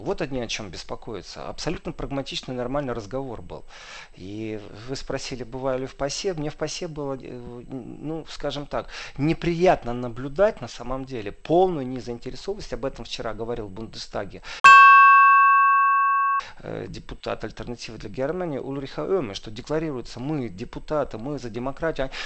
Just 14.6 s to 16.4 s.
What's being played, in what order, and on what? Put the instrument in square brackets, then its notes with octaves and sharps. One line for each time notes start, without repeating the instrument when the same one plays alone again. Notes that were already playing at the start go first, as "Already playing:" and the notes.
[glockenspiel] C#6 G6 E7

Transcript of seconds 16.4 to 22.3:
э, депутат альтернативы для Германии Ульриха Öme, что декларируется, мы депутаты, мы за демократию.